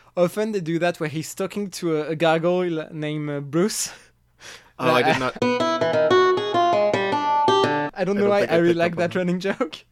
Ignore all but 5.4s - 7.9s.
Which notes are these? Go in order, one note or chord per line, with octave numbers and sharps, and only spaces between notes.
B3
E4
E3
D#3
F#4
G#4
F4
G#3
G3
D4
G4
D3